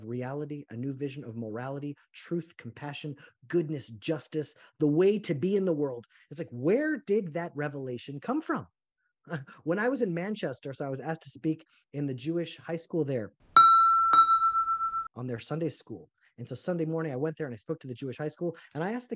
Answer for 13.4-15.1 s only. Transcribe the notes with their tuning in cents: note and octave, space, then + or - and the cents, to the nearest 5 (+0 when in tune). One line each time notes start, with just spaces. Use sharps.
E6 +30
E6 +20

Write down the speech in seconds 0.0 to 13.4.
reality, a new vision of morality, truth, compassion, goodness, justice, the way to be in the world. It's like, where did that revelation come from? When I was in Manchester, so I was asked to speak in the Jewish high school there